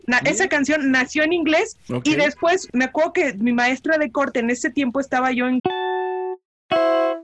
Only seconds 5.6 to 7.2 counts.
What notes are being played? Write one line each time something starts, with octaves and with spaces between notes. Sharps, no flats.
F#4 A5
E4 F#4 C5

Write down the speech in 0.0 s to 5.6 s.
Na- esa canción nació en inglés Ok. y después me acuerdo que mi maestra de corte, en ese tiempo estaba yo en